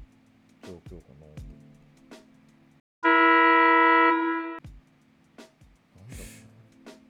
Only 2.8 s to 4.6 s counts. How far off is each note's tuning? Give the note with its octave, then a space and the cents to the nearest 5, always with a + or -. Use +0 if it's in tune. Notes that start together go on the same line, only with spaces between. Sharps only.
E4 +0 A#4 +35